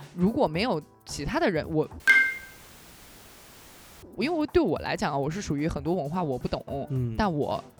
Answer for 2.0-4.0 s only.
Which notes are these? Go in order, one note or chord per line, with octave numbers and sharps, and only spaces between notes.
G6 C7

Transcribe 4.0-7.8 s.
因为对我来讲啊，我是属于很多文化我不懂，嗯，但我